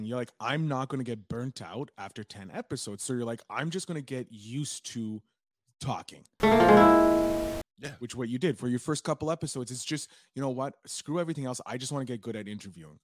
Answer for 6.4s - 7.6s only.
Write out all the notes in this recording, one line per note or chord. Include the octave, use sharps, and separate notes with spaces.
A3
A#3
F3
G#3
E4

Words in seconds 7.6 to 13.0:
Yeah. Which what you did for your first couple episodes. It's just you know what? Screw everything else. I just want to get good at interviewing.